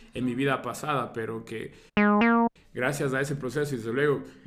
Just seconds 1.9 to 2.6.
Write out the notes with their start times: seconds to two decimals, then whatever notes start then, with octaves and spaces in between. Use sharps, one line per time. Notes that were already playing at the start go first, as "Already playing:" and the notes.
1.97 G#3
2.21 A#3